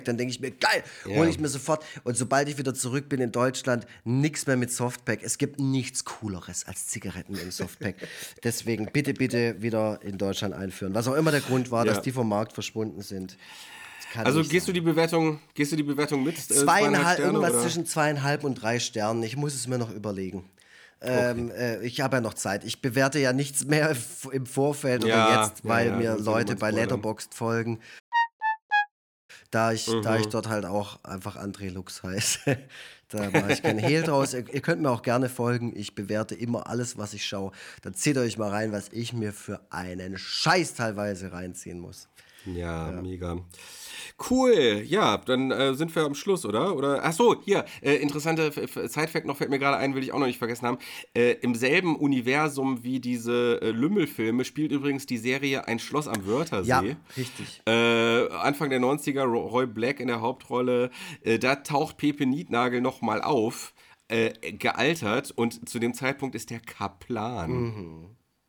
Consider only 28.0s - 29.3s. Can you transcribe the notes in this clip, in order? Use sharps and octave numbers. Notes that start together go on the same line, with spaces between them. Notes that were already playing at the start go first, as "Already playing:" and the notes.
A#5
A5
G#5